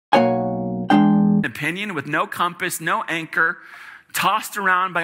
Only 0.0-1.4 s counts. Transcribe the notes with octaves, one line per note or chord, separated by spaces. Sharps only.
B1 A#3 F#4 C#5 F#5 G#5
E2 G#2 G#3 D4 G5